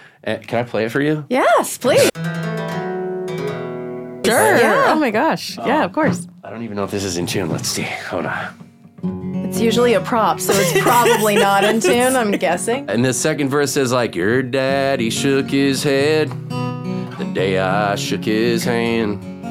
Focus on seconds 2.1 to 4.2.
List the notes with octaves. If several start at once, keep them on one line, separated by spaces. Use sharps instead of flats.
E3
F3
E3
A3
G3
F3 F#3
E3
C#3
B2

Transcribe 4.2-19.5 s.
Sure. Yeah. Oh my gosh. Yeah, of course. I don't even know if this is in tune. Let's see. Hold on. It's usually a prop, so it's probably not in tune, I'm guessing. And the second verse says like your daddy shook his head the day I shook his hand.